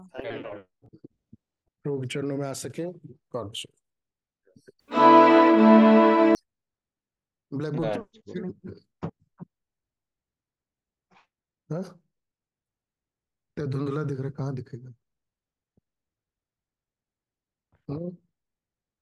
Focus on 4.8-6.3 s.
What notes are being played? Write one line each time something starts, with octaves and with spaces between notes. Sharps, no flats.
D3 B3 D4 E4
D3 A3 D4 E4